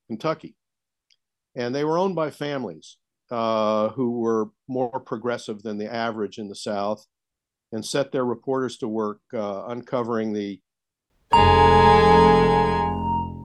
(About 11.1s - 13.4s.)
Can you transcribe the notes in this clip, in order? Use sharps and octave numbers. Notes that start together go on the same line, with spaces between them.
F1 G#3 A4 G#5 A#5